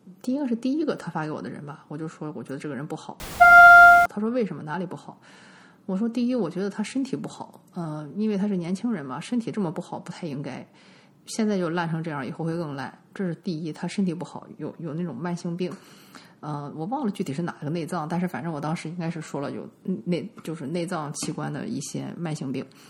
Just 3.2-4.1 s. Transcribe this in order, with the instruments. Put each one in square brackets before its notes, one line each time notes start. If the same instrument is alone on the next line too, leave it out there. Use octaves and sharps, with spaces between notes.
[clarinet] F5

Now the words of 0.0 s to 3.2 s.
第一个是第一个他发给我的人吧，我就说我觉得这个人不好。